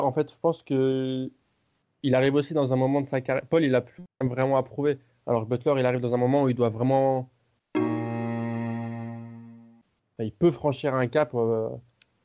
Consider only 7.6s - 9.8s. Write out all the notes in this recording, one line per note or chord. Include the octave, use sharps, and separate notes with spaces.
A#2 D#4 F#4